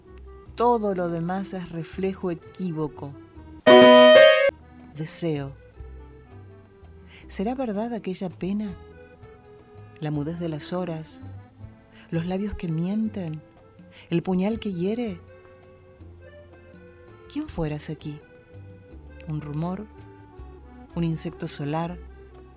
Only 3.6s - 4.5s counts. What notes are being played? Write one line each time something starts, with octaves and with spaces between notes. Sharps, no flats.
B3 F#4 D#5
B3
C5 C#5